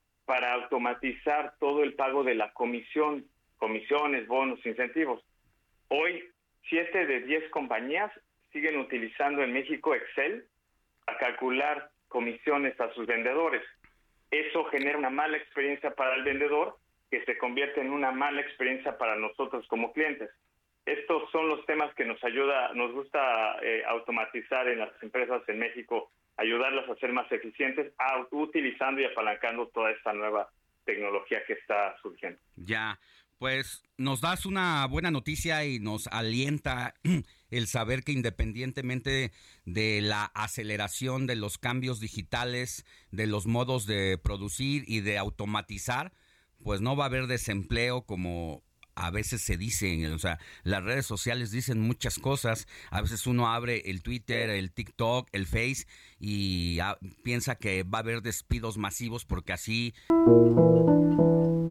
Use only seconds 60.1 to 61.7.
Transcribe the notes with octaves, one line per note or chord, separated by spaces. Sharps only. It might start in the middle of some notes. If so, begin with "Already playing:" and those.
Already playing: E4
A#2
E3
D4
E3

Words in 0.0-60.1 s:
para automatizar todo el pago de la comisión, comisiones, bonos, incentivos. Hoy, siete de diez compañías siguen utilizando en México Excel a calcular comisiones a sus vendedores. Eso genera una mala experiencia para el vendedor que se convierte en una mala experiencia para nosotros como clientes. Estos son los temas que nos ayuda, nos gusta eh, automatizar en las empresas en México, ayudarlas a ser más eficientes, a- utilizando y apalancando toda esta nueva tecnología que está surgiendo. Ya, pues nos das una buena noticia y nos alienta el saber que independientemente de la aceleración de los cambios digitales, de los modos de producir y de automatizar, pues no va a haber desempleo como a veces se dice, o sea, las redes sociales dicen muchas cosas, a veces uno abre el Twitter, el TikTok, el Face y ah, piensa que va a haber despidos masivos porque así